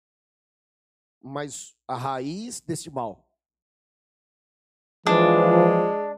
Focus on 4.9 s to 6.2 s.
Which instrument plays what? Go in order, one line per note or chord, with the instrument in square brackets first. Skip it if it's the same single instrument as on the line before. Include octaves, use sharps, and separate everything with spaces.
[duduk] E3 [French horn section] F3 [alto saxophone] G#3 [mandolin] D4